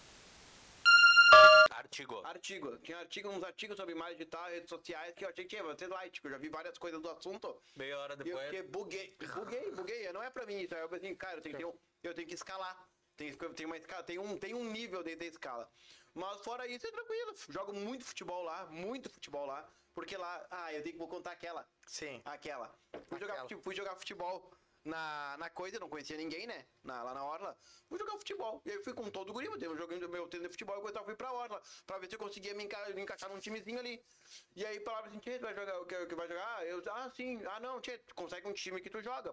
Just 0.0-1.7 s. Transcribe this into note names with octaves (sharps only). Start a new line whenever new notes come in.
F6
D#5 D6